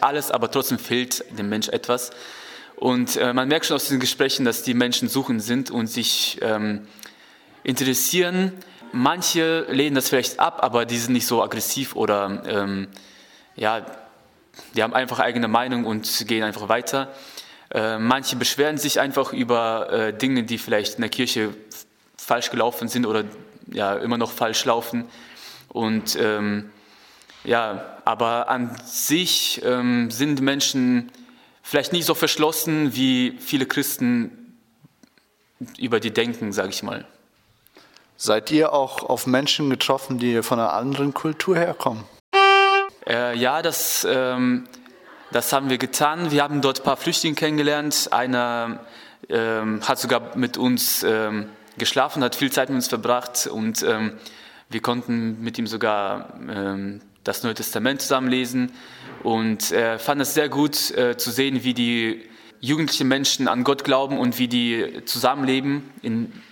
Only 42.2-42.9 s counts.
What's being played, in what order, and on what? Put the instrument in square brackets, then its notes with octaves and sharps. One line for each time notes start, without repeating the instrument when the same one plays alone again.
[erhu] G4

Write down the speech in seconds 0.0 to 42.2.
alles, aber trotzdem fehlt dem Mensch etwas. Und äh, man merkt schon aus diesen Gesprächen, dass die Menschen suchend sind und sich ähm, interessieren. Manche lehnen das vielleicht ab, aber die sind nicht so aggressiv oder ähm, ja, die haben einfach eigene Meinung und gehen einfach weiter. Äh, manche beschweren sich einfach über äh, Dinge, die vielleicht in der Kirche falsch gelaufen sind oder ja, immer noch falsch laufen. Und ähm, ja, aber an sich ähm, sind Menschen vielleicht nicht so verschlossen, wie viele Christen über die denken, sage ich mal. Seid ihr auch auf Menschen getroffen, die von einer anderen Kultur herkommen?